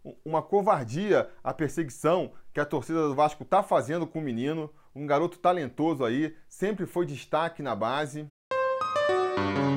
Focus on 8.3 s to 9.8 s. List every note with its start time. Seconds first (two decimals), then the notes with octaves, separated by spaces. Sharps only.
8.51 C5
8.81 D#6
8.96 D5
9.09 F#4
9.37 G2
9.56 C#3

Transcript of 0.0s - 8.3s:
uma covardia a perseguição que a torcida do Vasco está fazendo com o menino. Um garoto talentoso aí, sempre foi destaque na base.